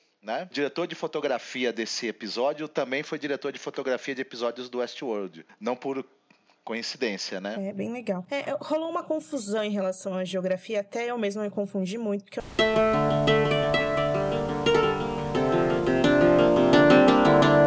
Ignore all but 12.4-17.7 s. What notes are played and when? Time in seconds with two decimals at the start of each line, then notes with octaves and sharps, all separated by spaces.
12.59 A3 E5
12.76 A3
12.93 D3
13.10 D3
13.27 A3 E5
13.45 A3
13.51 D5
13.62 D3
13.74 E5
13.80 D3
13.97 D3 D5
14.14 G3
14.32 A#3
14.49 D3
14.66 D3 A#4
14.74 A4
14.83 G3 A#4
15.00 A#3
15.18 D3
15.35 C3 A4
15.52 F3
15.70 A#3
15.86 C3
16.04 C3 D4
16.21 F3
16.39 A#3
16.56 C3
16.73 D3 D4
16.90 G3 C4
17.08 A#3 D4
17.25 D3 E4
17.42 D3 D4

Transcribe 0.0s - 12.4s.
Né? O diretor de fotografia desse episódio também foi diretor de fotografia de episódios do Westworld. Não por coincidência, né? É, bem legal. É, rolou uma confusão em relação à geografia, até eu mesma me confundi muito, porque